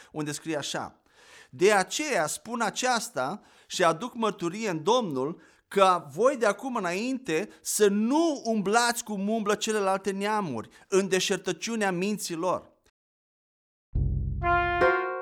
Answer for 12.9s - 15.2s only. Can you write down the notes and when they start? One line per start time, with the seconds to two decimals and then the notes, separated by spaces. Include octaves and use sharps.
13.95 F#1 C2
14.42 F4
14.81 F#4 A#4 C5